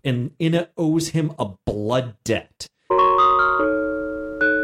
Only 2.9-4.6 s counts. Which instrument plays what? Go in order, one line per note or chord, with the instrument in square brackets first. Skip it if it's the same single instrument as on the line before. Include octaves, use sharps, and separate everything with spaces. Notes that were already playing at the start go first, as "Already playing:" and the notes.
Already playing: [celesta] F#4 A#4 C#5 A#5 C6
C#6
D#6
F6
D#4 A4 C#5
D#4 A4 C#5 F#6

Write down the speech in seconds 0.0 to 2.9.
and Inna owes him a blood debt.